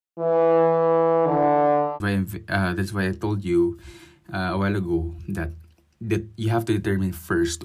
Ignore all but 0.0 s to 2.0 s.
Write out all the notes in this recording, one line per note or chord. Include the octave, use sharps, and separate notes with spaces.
E3
D3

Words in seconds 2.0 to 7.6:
why uh, that's why I told you uh, a while ago that that you have to determine first